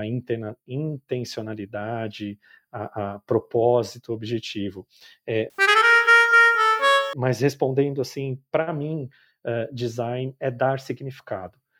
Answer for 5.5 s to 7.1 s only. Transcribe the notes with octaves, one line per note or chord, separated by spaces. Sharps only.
G4
G#4
A4
A#4
A#4
A#4
A4
C#5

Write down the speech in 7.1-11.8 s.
mas respondendo assim, para mim, uh, design é dar significado,